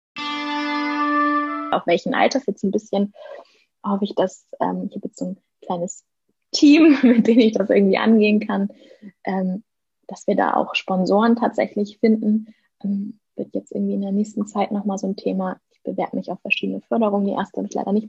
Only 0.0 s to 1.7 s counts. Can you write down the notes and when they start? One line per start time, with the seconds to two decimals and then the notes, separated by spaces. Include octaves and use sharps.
0.18 B3 D4
0.97 D5
1.47 E5